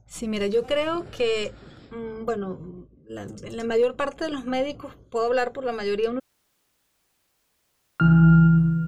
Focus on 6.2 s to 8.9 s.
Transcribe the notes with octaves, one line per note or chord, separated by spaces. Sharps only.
C#2 E3 F6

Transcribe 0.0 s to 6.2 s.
Sí, mira, yo creo que, mm, bueno, la, la, mayor parte de los médicos, puedo hablar por la mayoría, uno